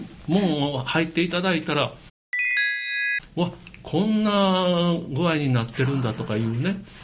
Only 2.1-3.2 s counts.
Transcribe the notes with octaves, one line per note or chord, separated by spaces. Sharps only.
B6
D#7
C7
B6
G#6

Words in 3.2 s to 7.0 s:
わこんな具合になってるんだとかいうね、